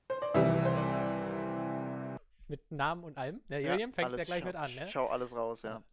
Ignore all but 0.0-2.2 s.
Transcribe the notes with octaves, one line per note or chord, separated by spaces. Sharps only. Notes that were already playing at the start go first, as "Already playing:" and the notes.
C5
D5
C2 C3 E3 G3 E5
C5
D5